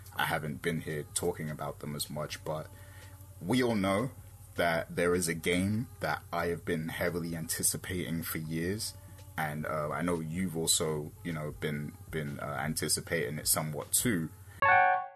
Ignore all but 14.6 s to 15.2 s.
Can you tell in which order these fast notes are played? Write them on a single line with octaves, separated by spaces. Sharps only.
C#5 A5 F#5 G5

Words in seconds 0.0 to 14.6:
I haven't been here talking about them as much. But we all know that there is a game that I have been heavily anticipating for years. And uh, I know you've also, you know, been been uh, anticipating it somewhat too.